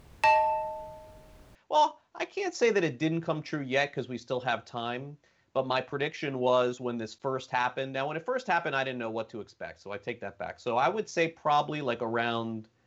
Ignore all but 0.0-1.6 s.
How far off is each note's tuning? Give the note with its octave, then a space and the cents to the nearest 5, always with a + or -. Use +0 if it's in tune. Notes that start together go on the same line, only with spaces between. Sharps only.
D#5 +0 A5 +5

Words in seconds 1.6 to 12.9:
Well, I can't say that it didn't come true yet because we still have time. But my prediction was when this first happened. Now, when it first happened, I didn't know what to expect, so I take that back. So I would say probably like around